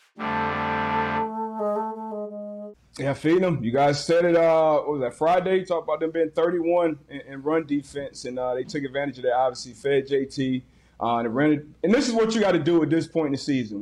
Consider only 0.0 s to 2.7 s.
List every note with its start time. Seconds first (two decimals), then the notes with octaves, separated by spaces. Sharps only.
0.17 F2 D3 G3 A3
0.53 A3
1.59 G#3
1.76 A3
1.95 A3
2.11 G#3
2.29 G#3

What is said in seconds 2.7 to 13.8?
Yeah, feed them. You guys said it. Uh, what was that Friday? Talk about them being 31 in, in run defense, and uh, they took advantage of that. Obviously, fed JT. Uh, and, it. and this is what you got to do at this point in the season.